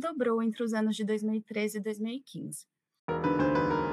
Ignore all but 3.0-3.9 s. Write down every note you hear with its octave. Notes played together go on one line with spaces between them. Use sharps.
E1 A#4
D3 B4
D2 C5
E1 B4
A#4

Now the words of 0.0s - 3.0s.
dobrou entre os anos de 2013 e 2015.